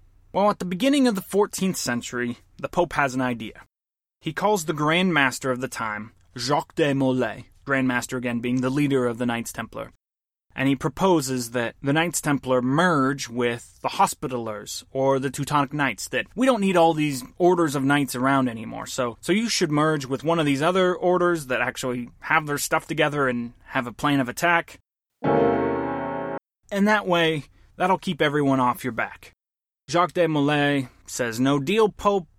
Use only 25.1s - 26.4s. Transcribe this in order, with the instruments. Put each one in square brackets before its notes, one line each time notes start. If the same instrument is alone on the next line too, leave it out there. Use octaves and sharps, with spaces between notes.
[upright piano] E2 C3 E3 A3 C#4 [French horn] A#3